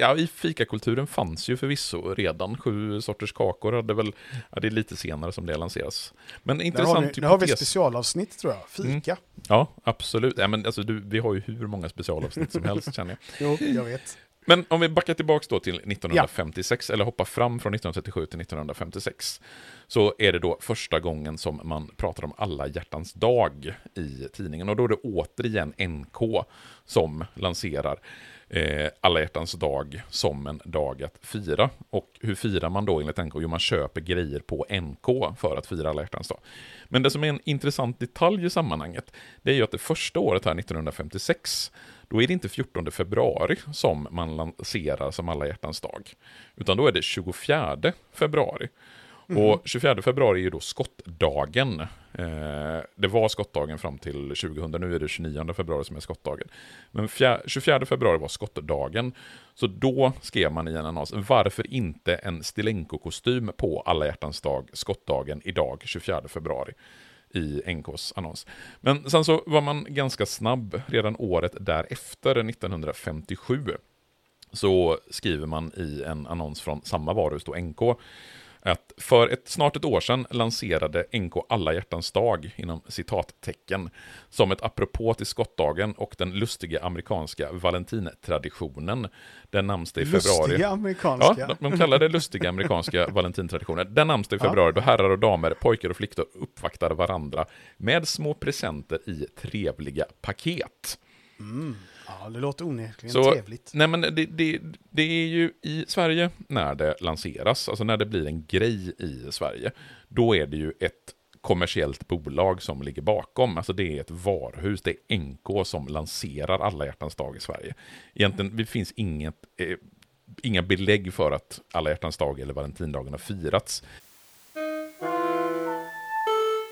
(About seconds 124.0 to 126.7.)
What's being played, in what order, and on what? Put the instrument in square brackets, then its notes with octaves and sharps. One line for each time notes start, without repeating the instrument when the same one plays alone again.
[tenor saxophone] D#4
[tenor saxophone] E3 [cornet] F4
[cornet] A5
[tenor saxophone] A4